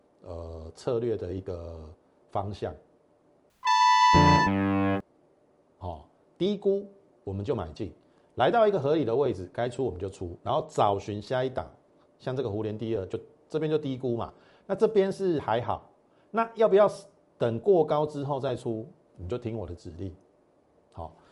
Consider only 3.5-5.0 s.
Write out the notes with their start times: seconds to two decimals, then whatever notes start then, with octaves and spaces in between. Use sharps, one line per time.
3.66 A5 B5
4.14 F2 D3
4.46 G2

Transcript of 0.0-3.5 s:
呃策略的一个方向。